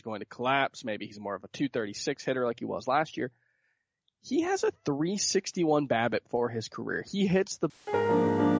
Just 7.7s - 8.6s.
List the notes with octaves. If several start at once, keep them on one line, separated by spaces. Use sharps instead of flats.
G#4
G#2 A#4
F3 A#3 D4
G#2
F3 A#3 D4